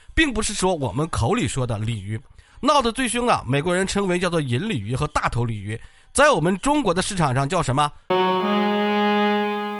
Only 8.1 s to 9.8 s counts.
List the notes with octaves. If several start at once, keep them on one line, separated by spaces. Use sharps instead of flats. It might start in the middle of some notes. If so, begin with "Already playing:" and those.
Already playing: F#3
G#3